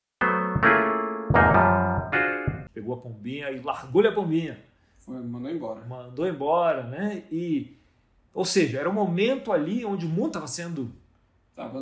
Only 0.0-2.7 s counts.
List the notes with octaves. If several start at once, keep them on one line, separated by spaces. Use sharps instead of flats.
F#3 A3 B3 C5
A3 A#3 C#4 E4 F4 G#4
E2 G#2 C3 F3 A#3 D#4
F#2 F3 G3
D4 F4 F#4 G#4 C5